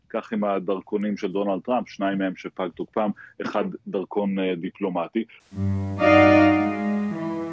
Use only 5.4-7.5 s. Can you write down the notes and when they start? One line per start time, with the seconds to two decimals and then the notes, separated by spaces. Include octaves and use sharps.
5.55 G2
6.00 G2 D#4 F#4 D5 D#5 F5
6.56 G#3
7.14 E3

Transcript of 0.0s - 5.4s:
כך עם הדרכונים של דונלד טראמפ, שניים מהם שפג תוקפם, אחד דרכון uh, דיפלומטי,